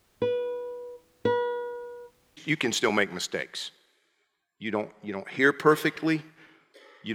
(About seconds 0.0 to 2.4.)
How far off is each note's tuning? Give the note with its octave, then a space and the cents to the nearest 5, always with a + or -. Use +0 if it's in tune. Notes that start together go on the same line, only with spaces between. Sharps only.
B4 -20
B4 -40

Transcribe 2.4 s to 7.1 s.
you can still make mistakes. You don't, you don't hear perfectly. You